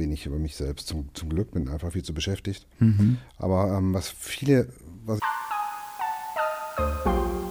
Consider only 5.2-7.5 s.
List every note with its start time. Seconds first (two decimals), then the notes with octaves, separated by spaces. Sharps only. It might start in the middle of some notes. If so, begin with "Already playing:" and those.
5.22 A5 A#5 C6 D6 F#6
5.51 G#5 D#6
5.99 F#5 A5
6.36 D#5 A5 D#6 F6
6.77 D2 C5 D#6
7.05 A#1 F#3 F4 G4 G5 C6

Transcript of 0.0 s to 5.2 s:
wenig über mich selbst. Zum, zum Glück bin einfach viel zu beschäftigt. Aber ähm, was viele, was